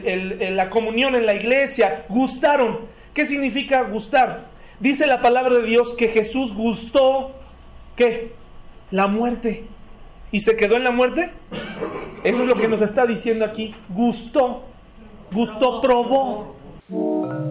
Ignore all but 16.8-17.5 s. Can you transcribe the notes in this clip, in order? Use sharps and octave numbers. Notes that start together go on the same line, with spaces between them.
F#3 A3 D#4 F#4
C3
D3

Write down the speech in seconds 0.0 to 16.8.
la comunión en la iglesia, gustaron. ¿Qué significa gustar? Dice la palabra de Dios que Jesús gustó, ¿qué? La muerte y se quedó en la muerte? Eso es lo que nos está diciendo aquí. Gustó, gustó, probó,